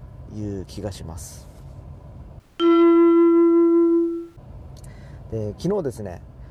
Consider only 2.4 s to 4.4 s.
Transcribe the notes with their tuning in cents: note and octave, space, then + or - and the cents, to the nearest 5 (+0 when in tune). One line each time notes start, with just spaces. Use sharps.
E4 +40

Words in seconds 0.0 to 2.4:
いう気がします。